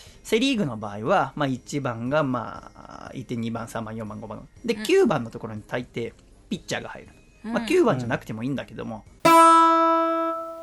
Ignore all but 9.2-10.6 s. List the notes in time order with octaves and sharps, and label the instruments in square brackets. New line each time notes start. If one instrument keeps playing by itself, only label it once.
[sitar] E4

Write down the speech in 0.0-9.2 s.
セ・リーグの場合は、まあ、1番が、まあ、いて2番、3番、4番、5番。で、うん。9番のところに大抵、ピッチャーが入る。まあ、うん。9番じゃなくてもいいんだけども、